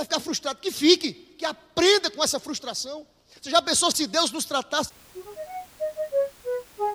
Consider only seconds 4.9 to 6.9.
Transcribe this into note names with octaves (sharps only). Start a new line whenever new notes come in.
F#4
G#4
D#5
F#5
D#5
D#5
C#5
B4
G#4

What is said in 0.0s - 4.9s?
ficar frustrado. Que fique, que aprenda com essa frustração. Você já pensou se Deus nos tratasse